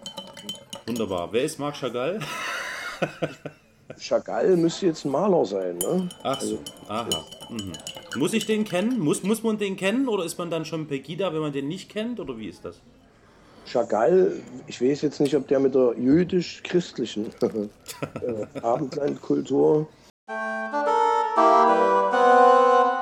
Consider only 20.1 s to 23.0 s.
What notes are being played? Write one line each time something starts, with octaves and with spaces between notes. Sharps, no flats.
A3 G5
D4
A4 A#4
A#3 E4 G4
G3 B4
B3 C4 F#5